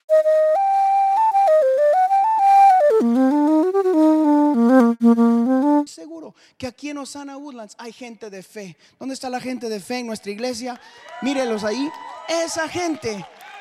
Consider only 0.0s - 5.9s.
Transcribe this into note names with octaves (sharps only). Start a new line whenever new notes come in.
D#5
D#5
G5
A5
G5
D#5
C5
D5
F#5
G5
A5
G5
F#5
D5
A4
A#3
C4
D4
D#4
F#4
G4
F#4
D#4
D4
A#3
C4
A#3
A#3
A#3
C4
D4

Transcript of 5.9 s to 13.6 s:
seguro que aquí en Osana Woodlands hay gente de fe. ¿Dónde está la gente de fe en nuestra iglesia? Mírelos ahí. Esa gente,